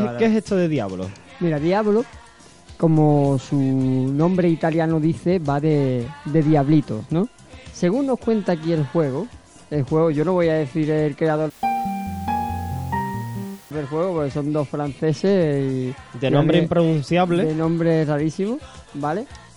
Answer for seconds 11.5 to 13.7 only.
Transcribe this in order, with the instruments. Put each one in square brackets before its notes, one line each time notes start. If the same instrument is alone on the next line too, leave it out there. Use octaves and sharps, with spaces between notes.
[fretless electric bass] A#3 [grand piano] G5
[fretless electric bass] G3
F2
[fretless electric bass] A#3 [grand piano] G#5
[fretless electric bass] F2
C3
[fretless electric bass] G3 [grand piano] A#5
[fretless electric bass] A#2
G3